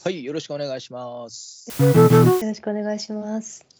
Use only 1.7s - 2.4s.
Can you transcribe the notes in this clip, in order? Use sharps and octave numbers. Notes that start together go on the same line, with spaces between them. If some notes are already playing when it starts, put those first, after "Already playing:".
C#3 B4
B2 E3 A4
B2 E3 A4
F#4